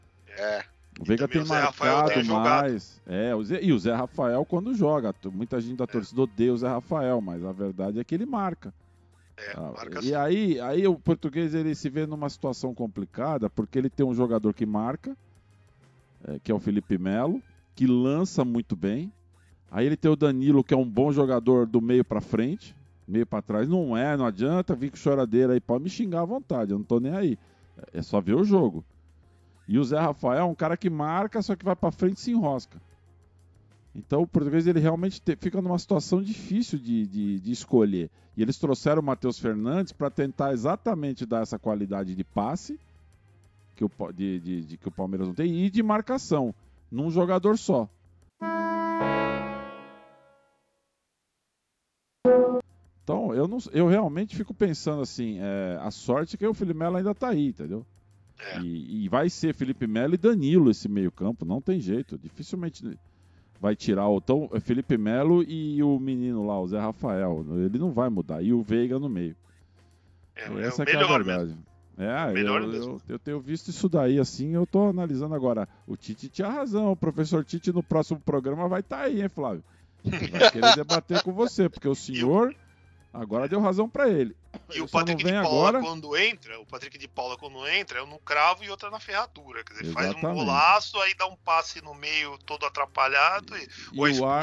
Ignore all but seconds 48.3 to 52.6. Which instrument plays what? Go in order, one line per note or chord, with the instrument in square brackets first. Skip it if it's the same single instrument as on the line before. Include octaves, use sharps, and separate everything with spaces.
[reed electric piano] G#3 D#4 [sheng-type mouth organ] E4
[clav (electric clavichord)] C#2 [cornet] C#4 [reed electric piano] A4 C5 A5
[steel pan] B3